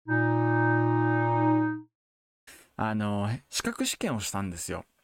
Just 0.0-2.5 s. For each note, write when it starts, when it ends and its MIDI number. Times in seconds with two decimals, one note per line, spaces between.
0.08 1.79 46
0.08 1.79 63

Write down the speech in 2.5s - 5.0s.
あの、資格試験をしたんですよ。